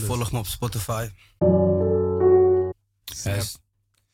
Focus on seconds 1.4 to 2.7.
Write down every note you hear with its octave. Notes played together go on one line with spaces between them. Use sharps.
F#2 F#3 D5
A4
F#4